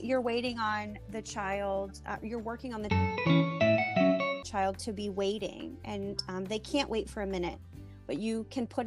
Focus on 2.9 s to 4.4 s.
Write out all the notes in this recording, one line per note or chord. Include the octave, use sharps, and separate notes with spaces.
F#2 A4
B4
E3 C#4 C#5
A2 E5
F#5
F#3 C#4 E5
C#5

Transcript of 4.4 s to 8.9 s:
child to be waiting, and um, they can't wait for a minute but you can put